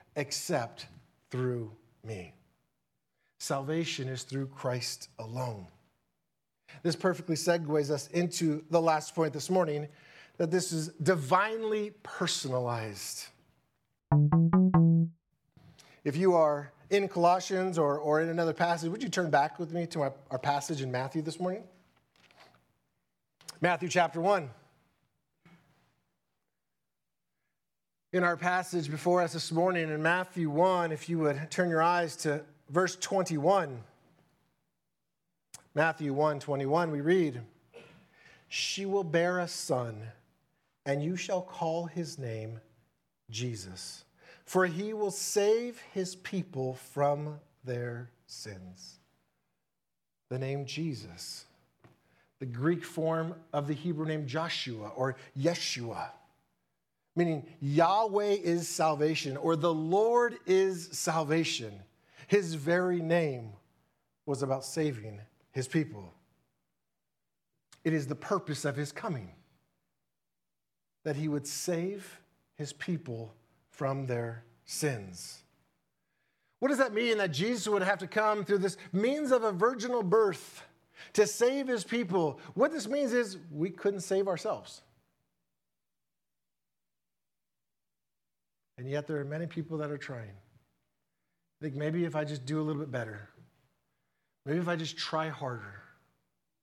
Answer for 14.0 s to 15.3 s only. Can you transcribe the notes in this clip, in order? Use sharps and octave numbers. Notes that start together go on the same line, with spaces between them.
D3
E3
F#3
E3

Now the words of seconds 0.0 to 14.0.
except through me. Salvation is through Christ alone. This perfectly segues us into the last point this morning that this is divinely personalized.